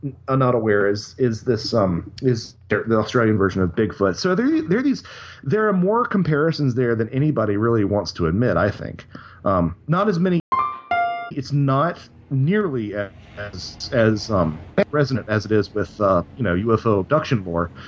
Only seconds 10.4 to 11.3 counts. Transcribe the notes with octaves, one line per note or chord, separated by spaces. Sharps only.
C6
D6
F5